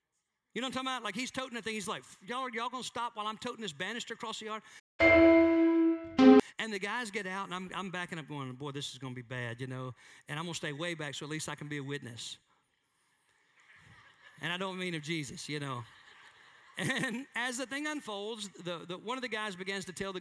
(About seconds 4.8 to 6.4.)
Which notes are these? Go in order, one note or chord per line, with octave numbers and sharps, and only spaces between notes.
E4 E5 C7
C4 G#4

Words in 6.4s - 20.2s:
And the guys get out, and I'm, I'm backing up going, boy, this is gonna be bad, you know. And I'm gonna stay way back so at least I can be a witness. And I don't mean of Jesus, you know. And as the thing unfolds, the, the, one of the guys begins to tell the,